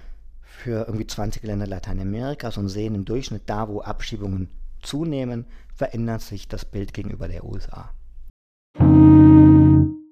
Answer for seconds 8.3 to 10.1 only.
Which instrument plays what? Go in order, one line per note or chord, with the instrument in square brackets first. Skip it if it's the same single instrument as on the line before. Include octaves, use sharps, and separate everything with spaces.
[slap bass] F2 C#3 C4 [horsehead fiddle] D#4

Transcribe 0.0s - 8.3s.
für irgendwie 20 Länder Lateinamerikas und sehen im Durchschnitt da, wo Abschiebungen zunehmen, verändert sich das Bild gegenüber der USA.